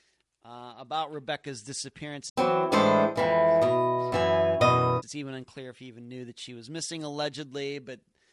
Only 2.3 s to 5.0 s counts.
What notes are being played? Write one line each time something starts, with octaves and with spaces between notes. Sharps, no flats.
E3 F#3 C4
A2 E3 G#3 D4 A4 C5
F2 E3 G#3
B2 D#5
F#2 E3 G#5
F#2 B2 E3 D#5